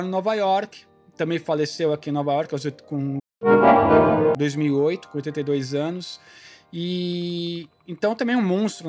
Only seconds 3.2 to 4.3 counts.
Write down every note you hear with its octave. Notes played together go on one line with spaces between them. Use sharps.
B2 D3 G#3 F#4 A#4
E3 A#3 C#4 D4 E4 G4
E2 G#2
D#3 A3 A#3 D#4 F4 B4
A#2 F3
D#3